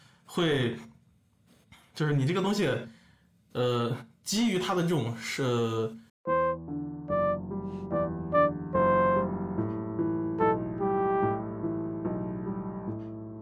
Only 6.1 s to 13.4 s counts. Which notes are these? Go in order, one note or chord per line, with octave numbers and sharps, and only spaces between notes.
E2 C5
D3
F#1 D5
G3
E2 D5
D3 D5
F#1 C5
G3
A2
E3
B1 A4
G3 G4
A2
E3
B1
G3
A2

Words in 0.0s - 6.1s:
会就是你这个东西，呃，基于它的这种是